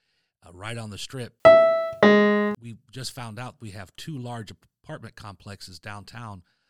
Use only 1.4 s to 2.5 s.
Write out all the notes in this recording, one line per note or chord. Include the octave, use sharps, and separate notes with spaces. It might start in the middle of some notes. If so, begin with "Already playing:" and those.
E5
G#3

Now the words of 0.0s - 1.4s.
uh, right on the strip.